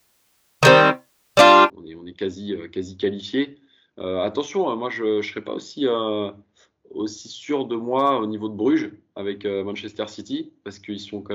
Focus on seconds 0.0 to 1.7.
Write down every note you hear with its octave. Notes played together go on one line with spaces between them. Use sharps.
D#3 G3 C4
G3 D4 F4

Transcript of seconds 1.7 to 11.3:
on est, on est quasi, quasi qualifié. attention, hein, moi, je ne serais pas aussi, aussi sûr de moi au niveau de Bruges avec Manchester City, parce qu'ils sont quand